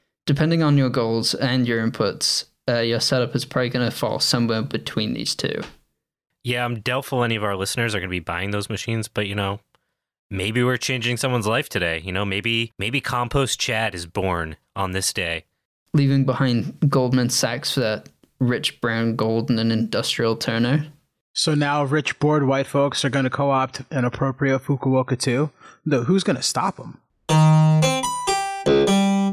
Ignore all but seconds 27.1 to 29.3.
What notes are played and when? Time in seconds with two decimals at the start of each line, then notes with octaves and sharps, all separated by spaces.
27.29 D#3
27.82 C4
28.03 B5
28.27 G4
28.66 C#2
28.87 G3